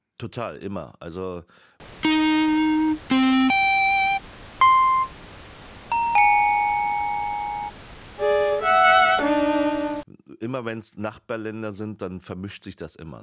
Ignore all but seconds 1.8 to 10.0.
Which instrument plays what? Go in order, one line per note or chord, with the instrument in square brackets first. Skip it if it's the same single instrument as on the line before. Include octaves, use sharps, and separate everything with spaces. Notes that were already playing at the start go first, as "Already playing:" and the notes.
[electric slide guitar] D#4
C4
G5
[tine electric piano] C6
[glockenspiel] A#5
G#5 C#7
[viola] G#4 D5
E5 F#5
D4 D#4